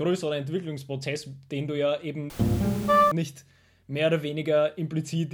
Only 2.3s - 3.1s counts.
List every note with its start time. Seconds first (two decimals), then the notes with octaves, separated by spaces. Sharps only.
2.39 C2 G2 A#2
2.60 G3 G#3
2.89 D5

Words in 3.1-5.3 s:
nicht mehr oder weniger implizit